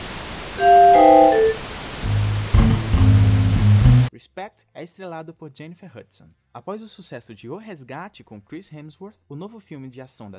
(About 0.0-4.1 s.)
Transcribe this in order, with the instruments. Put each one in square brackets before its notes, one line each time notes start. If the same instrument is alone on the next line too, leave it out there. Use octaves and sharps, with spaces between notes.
[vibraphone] G4 F5
D#4 B4 C5 E5 G5 G#5
A4
[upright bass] G#1
A2 D3
A2
G#1 F2
G#2
B2 B3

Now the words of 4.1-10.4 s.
Respect é estrelado por Jennifer Hudson. Após o sucesso de O Resgate com Chris Hemsworth, o novo filme de ação da